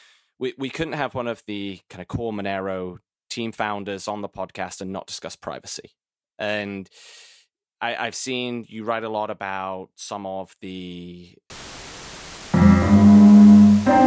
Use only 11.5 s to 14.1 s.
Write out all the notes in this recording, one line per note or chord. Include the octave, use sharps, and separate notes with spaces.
F2
G2 G#3
C4 D4 D#4 G5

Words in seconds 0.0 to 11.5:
we, we couldn't have one of the kind of core Monero team founders on the podcast and not discuss privacy. And I, I've seen you write a lot about some of the